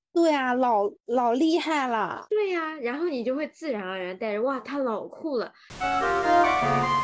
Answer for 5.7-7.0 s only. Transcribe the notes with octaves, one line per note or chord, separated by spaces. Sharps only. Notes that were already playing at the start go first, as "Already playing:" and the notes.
C#4 F#5 E6
F4 G4 A#4
D#4 F4 F5
D5 E5 F#5 C#6 D6
F2 C#3 A#3 B3
C6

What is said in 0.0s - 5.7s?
对啊，老老厉害了。对呀，然后你就会自然而然带着哇他老酷了。